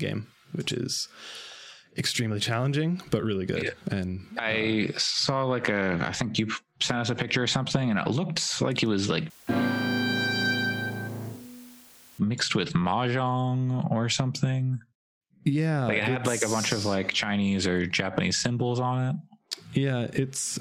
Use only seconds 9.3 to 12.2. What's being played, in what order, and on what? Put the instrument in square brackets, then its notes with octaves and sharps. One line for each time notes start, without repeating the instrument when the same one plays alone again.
[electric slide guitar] A2 C#3 [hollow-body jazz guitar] G3 C#4 F4 [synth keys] B3 [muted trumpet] G5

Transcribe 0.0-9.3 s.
game which is extremely challenging but really good Yeah. and I saw like a, I think you sent us a picture or something, and it looked like it was like